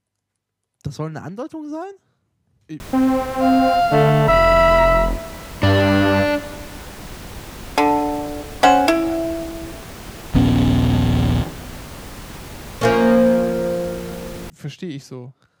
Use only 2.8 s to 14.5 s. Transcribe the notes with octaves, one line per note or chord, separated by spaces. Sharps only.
C4
F5
D3 A3
F1 E5 B5
G2 D4
D3
C#4 C5 F#5
E4
D#1 A#1 B3 C#4
F3 A#3 C#4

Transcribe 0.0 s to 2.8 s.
Das soll eine Andeutung sein?